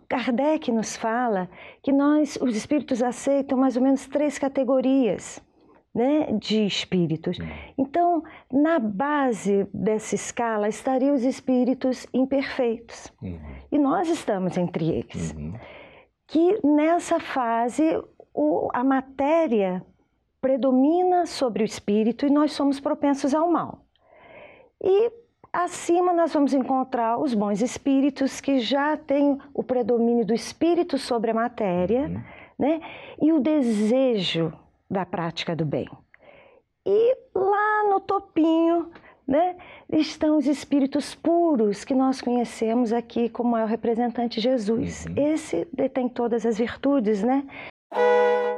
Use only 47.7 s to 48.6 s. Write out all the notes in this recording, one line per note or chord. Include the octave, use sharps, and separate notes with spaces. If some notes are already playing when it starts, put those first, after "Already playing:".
G#3 B4